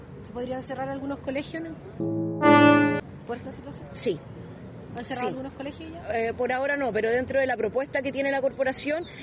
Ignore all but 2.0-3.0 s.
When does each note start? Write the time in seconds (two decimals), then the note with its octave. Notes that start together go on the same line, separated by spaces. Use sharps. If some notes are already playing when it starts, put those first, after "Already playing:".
Already playing: A2 E3 G#3
2.43 A2 E3 G#3 D4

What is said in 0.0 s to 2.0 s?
¿Se podrían cerrar algunos colegios en-